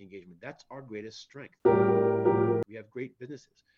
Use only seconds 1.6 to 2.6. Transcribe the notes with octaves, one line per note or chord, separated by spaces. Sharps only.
A2 G3 G4 A#4
A2 F3 G4 A#4